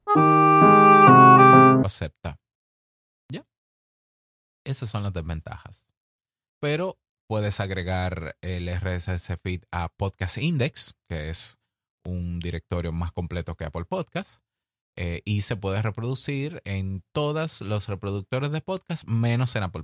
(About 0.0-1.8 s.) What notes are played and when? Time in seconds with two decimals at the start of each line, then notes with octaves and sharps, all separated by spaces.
0.08 G#4
0.15 D#3 G4
0.62 G#3
1.07 C3 F#4
1.38 G4
1.53 C3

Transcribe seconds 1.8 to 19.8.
acepta. Esas son las desventajas. Pero puedes agregar el RSS feed a Podcast Index, que es un directorio más completo que Apple Podcast. Eh, y se puede reproducir en todos los reproductores de podcast, menos en Apple